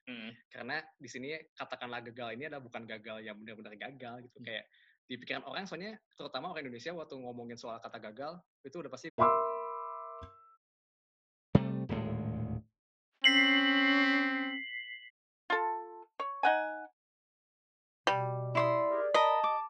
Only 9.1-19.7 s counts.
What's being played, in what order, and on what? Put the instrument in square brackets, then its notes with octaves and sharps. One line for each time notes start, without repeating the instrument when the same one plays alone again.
[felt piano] A#4 E5 B5 C6 D6 E6
[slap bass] C3 G3 A3
D#1 D2 A2 G#3
[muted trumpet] C4 [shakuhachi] C#4 [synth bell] B6 C7 F#7
[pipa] F4 A4
C#5
D#4 F#5 G#5
[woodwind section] B2 [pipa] G3
[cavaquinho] E4 C6 D#6 [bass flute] D5
[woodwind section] G4 G#4 A#4
[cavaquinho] A#4 B5 [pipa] D#5 [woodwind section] A5
[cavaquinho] D6